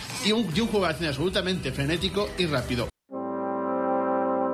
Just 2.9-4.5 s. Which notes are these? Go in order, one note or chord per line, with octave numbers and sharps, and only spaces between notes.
A2 G3 C4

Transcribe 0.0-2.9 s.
Y un, y un juego de acción absolutamente frenético y rápido.